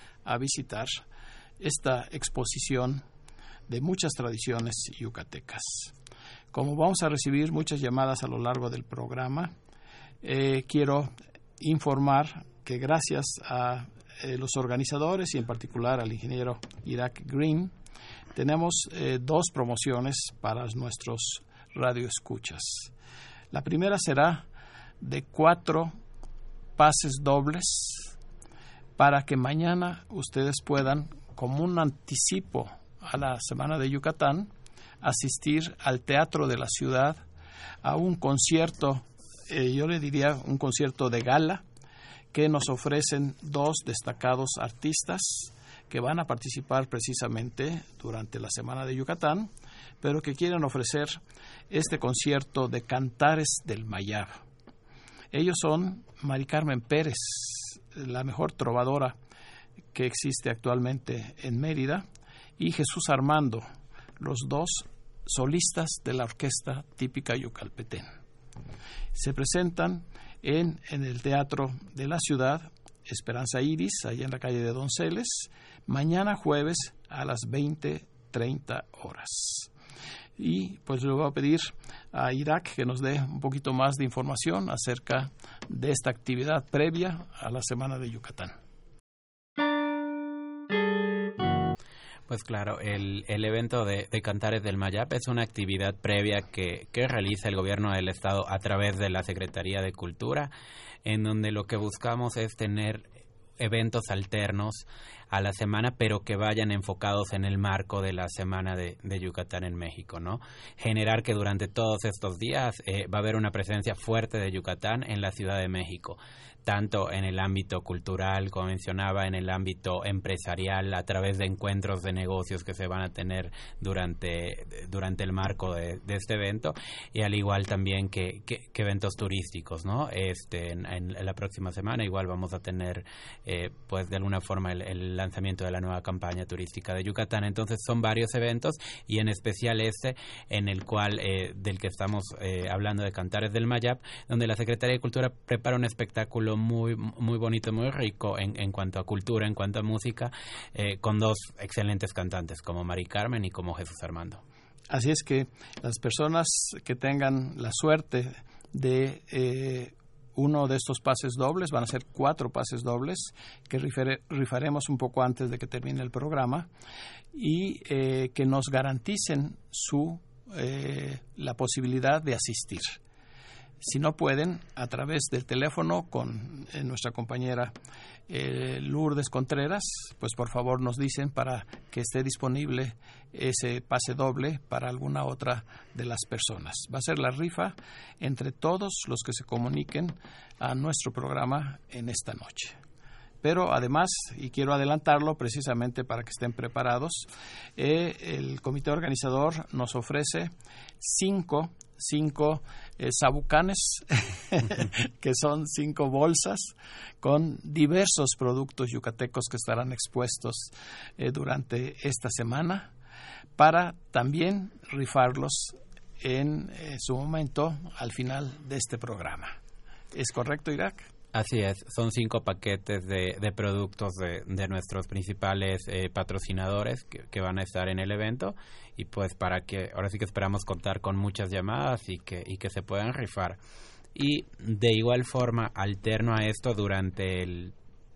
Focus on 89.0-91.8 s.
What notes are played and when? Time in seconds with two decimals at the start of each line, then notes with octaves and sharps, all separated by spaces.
89.58 D4 D5 A#5
90.70 G3 G#4 A4
91.39 F#1 E3 F#4